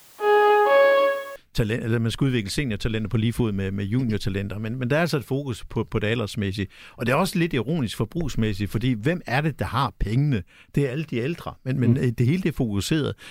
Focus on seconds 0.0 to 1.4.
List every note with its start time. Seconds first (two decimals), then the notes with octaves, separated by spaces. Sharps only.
0.21 G#4
0.67 C#5